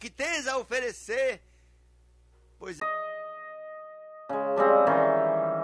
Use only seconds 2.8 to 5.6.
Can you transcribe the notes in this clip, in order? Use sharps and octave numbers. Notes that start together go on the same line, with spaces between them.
D#5
C#3 G#3
F3 G3 G#3 C4
D#3 E3 G3 C#4